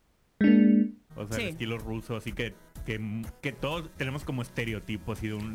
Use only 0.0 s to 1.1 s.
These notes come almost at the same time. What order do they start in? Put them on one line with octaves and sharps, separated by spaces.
G#3 D4 A#3